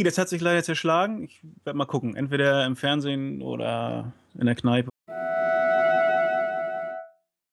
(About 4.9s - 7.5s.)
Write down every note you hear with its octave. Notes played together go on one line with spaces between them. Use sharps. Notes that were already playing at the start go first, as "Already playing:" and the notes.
E5 F#5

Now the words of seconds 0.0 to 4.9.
das hat sich leider zerschlagen. Ich werde mal gucken. Entweder im Fernsehen oder in der Kneipe